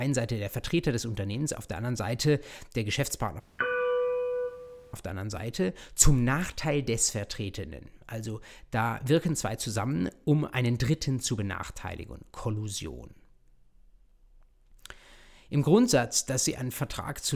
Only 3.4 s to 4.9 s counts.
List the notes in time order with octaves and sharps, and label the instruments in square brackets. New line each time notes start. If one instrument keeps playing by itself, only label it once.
[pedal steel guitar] B4 D6 F#6